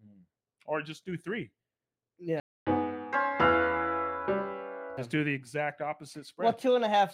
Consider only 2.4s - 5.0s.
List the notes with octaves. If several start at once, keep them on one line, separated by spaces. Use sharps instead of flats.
G#2 B3
C#4 C5
E2 E4 B4 F5
G3